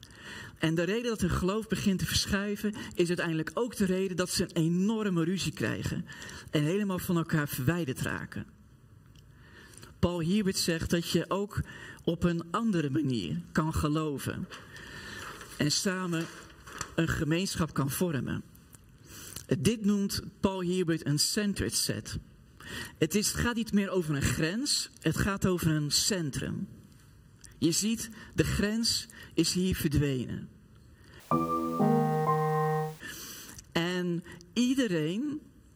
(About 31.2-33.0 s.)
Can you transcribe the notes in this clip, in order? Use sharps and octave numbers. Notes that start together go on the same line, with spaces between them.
E2 D6
D#3 G#3 A#3
D#3 C6